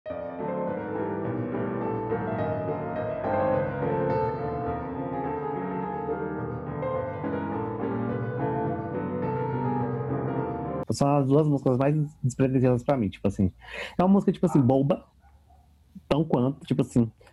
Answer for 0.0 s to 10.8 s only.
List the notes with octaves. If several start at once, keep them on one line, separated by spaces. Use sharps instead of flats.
D#5
F2 D5
D5
D3 F#3 A3
C5
G#2 B4
A#4
A4
E3 G3 A#4
B1
A2 E3 G3
A#1 A4
G#2 D#3 F#3 A#3
E5
F#2 D#5
D3 F#3 A#3
A1 D#5
E5
G2 D#3 G#3 C4 G5
C5
C#5
C#2 B4
A#4
C#3 F3 A3 C4 A#4
A4
E1 A4
A4
D#2 D3
A4
F2 A#4
C#3 F3
G#4
D2 A4
G#4
C#3 F#3
A#4
A4
D#2 G#4
A4
D#3 G3 A#3
E1
D2 D3
C5
G2 B4
B4
E3 G#3 C#4
A#4
A#1 A4
A#2 G3 A#3 C#4
F1 B4
D#2 C#3 E3 A3
G2
D3 F#3 B3
C2 A4
A#4
B2 G3 A#4
G#4
F1
F2 C#3 E3 G3
A#4
D#2 A4
D3 G3 C4